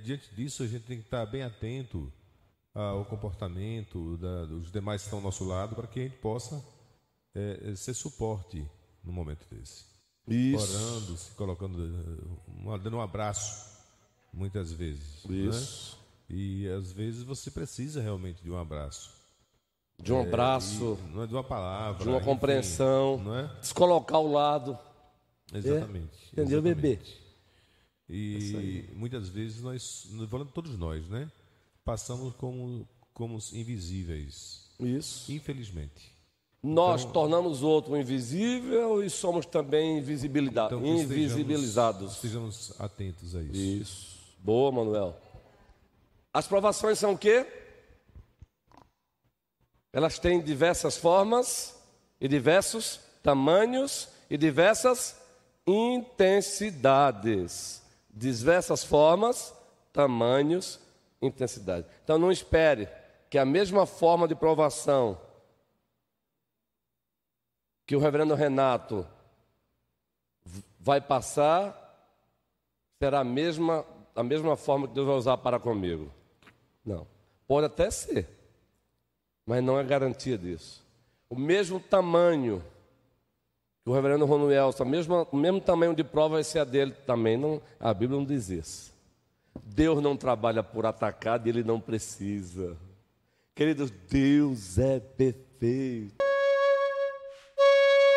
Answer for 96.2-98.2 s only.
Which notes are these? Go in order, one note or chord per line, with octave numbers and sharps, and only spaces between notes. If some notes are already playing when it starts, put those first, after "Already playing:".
Already playing: C#5
C#5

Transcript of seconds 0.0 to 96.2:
diante disso, a gente tem que estar bem atento ao comportamento da, dos demais que estão ao nosso lado para que a gente possa é, ser suporte no momento desse. Isso. Orando, se colocando, dando um abraço, muitas vezes. Né? Isso. Né? E às vezes você precisa realmente de um abraço. De um é, abraço. Não é de uma palavra. De uma enfim, compreensão. Não é? Descolocar ao lado. Exatamente. É? Entendeu, exatamente. bebê? E muitas vezes nós, falando todos nós, né? Passamos como, como invisíveis. Isso. Infelizmente. Nós então, tornamos o outro invisível e somos também invisibilizados. Então, invisibilizados. Estejamos, estejamos atentos a isso. Isso. Boa, Manuel. As provações são o quê? Elas têm diversas formas e diversos tamanhos e diversas intensidades. Diversas formas, tamanhos, intensidade. Então não espere que a mesma forma de provação que o reverendo Renato vai passar será a mesma, a mesma forma que Deus vai usar para comigo. Não. Pode até ser, mas não é garantia disso. O mesmo tamanho que O reverendo Ronuel, o mesmo, tamanho de prova vai ser a dele também. Não, a Bíblia não diz isso. Deus não trabalha por atacado e ele não precisa. Queridos, Deus é perfeito.